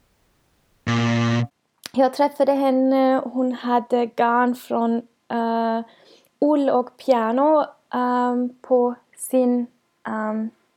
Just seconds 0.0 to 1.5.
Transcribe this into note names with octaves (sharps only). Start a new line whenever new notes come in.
A#2